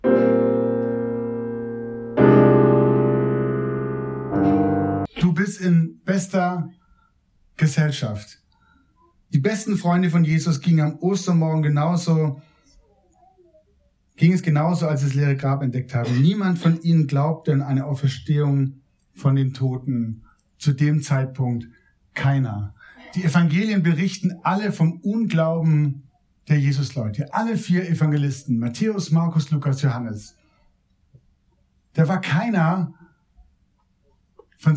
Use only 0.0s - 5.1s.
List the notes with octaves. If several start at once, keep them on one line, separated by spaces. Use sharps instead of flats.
A#2 G3 C4
C2 C3 F3 G#3 D4
G1 G2 D#3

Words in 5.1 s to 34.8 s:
du bist in bester Gesellschaft. Die besten Freunde von Jesus gingen am Ostermorgen genauso ging es genauso, als sie das leere Grab entdeckt haben. Niemand von ihnen glaubte an eine Auferstehung von den Toten. Zu dem Zeitpunkt keiner. Die Evangelien berichten alle vom Unglauben der Jesusleute. Alle vier Evangelisten, Matthäus, Markus, Lukas, Johannes. Da war keiner von